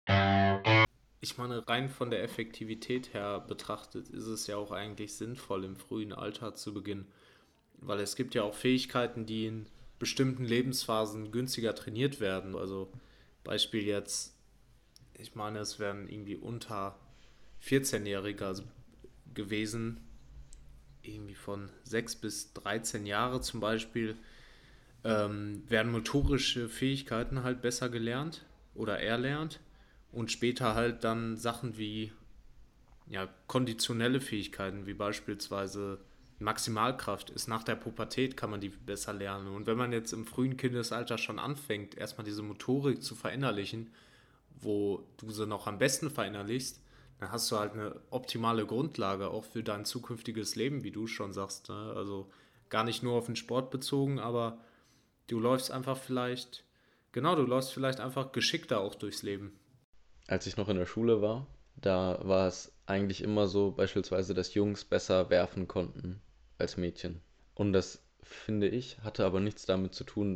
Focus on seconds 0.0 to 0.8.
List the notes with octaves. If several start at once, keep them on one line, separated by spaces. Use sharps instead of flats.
G2
A2